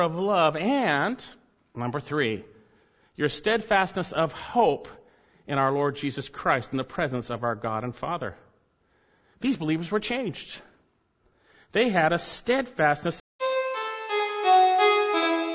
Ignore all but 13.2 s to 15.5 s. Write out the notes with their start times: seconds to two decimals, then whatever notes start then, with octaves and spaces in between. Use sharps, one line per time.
13.40 C5
13.75 A4
14.09 G#4
14.44 F#4
14.79 G#4
15.14 E4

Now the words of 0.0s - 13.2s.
of love, and, number three, your steadfastness of hope in our Lord Jesus Christ in the presence of our God and Father. These believers were changed. They had a steadfastness